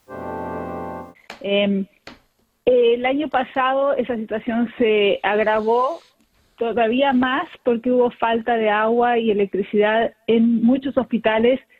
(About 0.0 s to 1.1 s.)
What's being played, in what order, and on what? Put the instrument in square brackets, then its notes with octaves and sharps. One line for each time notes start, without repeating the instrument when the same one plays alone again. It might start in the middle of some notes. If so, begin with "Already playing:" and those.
[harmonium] F2 B2 A3 D4 G4 C5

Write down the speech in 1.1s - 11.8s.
Em, el año pasado esa situación se agravó todavía más porque hubo falta de agua y electricidad en muchos hospitales